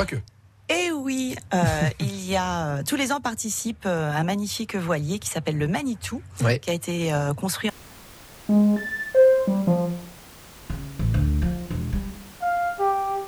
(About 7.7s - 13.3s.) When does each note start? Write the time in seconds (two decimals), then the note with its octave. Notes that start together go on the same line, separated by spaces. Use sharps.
8.49 G#3
8.76 A6
9.15 C5
9.47 G3
9.67 F3
10.70 C#3
10.99 A1
11.14 D2
11.42 F3
11.71 E1
11.93 G3
12.42 F5
12.80 G4